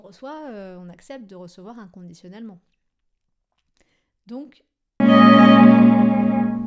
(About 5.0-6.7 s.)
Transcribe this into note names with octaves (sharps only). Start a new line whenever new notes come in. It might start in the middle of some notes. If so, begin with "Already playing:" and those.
Already playing: A#2 G#3 C#4
D#5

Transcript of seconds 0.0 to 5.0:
on reçoit, euh, on accepte de recevoir inconditionnellement. Donc,